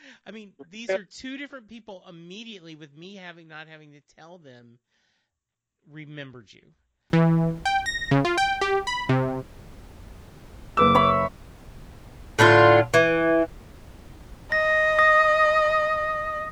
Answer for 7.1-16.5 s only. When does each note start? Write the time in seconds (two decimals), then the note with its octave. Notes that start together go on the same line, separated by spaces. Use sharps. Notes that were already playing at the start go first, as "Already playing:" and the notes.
7.13 E3
7.65 G5
7.86 A#6
8.11 C#3
8.25 F4
8.38 G5
8.61 G4
8.87 B5
9.09 C3
10.77 F#1 B4 D6 E6
10.95 C#5 E5 B5
12.39 A2 D3 D4 F4
12.94 E3
14.52 D#5 A#6
14.99 D#6 A#6